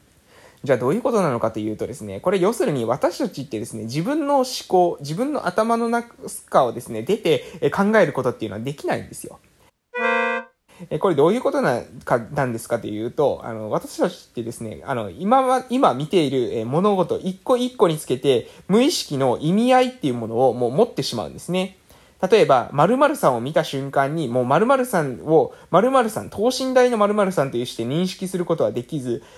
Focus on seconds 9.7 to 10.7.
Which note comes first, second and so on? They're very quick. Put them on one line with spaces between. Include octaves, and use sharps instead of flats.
B4 A#3 C5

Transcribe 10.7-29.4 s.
これどういうことなかなんですかというと、あの、私たちってですね、あの、今は、今見ている物事一個一個につけて、無意識の意味合いっていうものをもう持ってしまうんですね。例えば、〇〇さんを見た瞬間に、もう〇〇さんを、〇〇さん、等身大の〇〇さんというして認識することはできず、